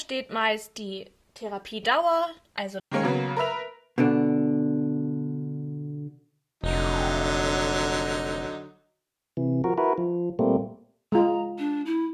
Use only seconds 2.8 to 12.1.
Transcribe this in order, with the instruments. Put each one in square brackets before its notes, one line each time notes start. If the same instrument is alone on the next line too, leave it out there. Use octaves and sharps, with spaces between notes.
[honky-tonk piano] D#3 G#3 A#3 C#4
C#3 F#3 A#3 B3
A#4 B4 E5 F7
[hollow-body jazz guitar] B2 D3 D4
[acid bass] F1 [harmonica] D3 F#3 D#4
[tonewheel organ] C3 E3
F3 F#4 A#4
E4 F#4 A#4 B4
F3
A#2 G3 A3 A#3 C4
[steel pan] G#3 F4 [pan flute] A#5
[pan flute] D4
E4